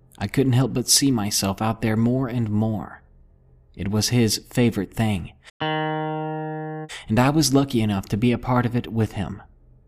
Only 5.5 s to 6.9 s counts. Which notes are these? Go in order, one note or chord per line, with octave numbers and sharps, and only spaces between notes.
D#3